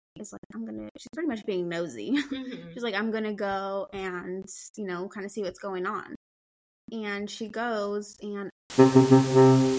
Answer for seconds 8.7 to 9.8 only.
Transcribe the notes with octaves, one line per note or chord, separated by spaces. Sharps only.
C3
C3
C3
C3